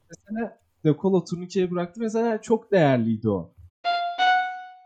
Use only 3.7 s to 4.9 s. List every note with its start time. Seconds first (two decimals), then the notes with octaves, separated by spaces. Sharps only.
3.85 F5
4.19 F#5